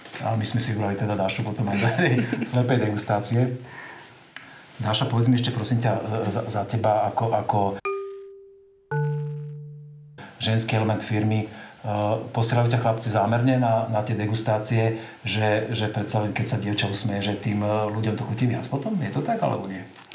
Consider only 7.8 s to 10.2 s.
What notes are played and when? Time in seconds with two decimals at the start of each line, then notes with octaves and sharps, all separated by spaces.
7.85 G4
8.91 D3